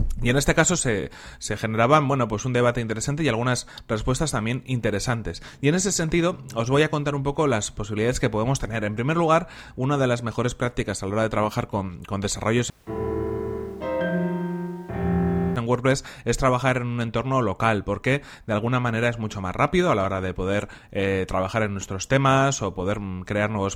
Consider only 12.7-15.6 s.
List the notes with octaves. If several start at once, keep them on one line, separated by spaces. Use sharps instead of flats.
D#1 A2
D#4 C5 E5
F3 F#3 G6
D#1 F2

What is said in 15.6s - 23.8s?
en WordPress es trabajar en un entorno local, porque de alguna manera es mucho más rápido a la hora de poder eh, trabajar en nuestros temas o poder crear nuevos